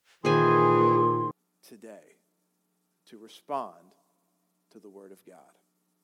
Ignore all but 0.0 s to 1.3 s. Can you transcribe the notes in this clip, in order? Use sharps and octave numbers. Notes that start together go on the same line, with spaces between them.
A#2 D#3 E3 G#4 C5 G#5 C6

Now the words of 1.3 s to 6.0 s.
today to respond to the Word of God.